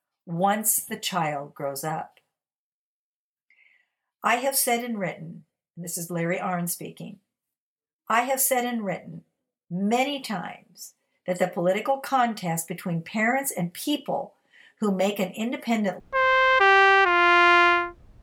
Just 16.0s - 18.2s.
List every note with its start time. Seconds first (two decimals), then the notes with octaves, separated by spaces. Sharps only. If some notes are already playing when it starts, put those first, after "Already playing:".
16.14 C5
16.60 G4
17.06 F4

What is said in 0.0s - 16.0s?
once the child grows up. I have said and written, and this is Larry Arnn speaking, I have said and written many times that the political contest between parents and people who make an independent